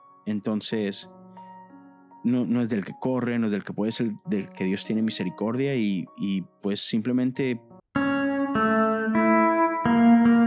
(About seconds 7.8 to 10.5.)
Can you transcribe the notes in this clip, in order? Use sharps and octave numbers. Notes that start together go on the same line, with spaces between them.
C#4
A3
E4
A#3
A#3